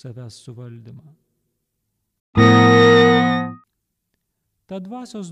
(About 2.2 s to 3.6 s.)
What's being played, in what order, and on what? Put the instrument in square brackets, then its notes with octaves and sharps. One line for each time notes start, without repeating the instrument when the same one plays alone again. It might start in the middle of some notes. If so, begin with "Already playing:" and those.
[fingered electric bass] A2 [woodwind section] F3 B3 [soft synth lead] A#4 [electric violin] D#6 A#6